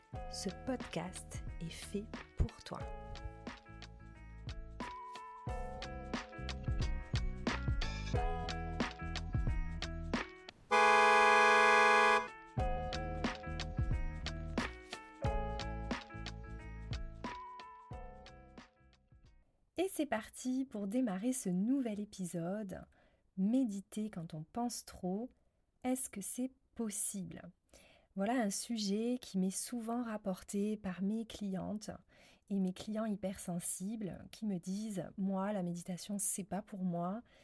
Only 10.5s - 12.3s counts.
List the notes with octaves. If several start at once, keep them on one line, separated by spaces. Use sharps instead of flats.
A3 G#4 B4 G#5 C6 D6